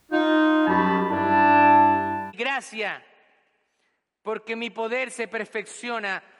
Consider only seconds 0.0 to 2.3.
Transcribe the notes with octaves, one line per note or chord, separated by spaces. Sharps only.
D#4 F4
F#2 G3 A5 B5
G2 D4 E4 A5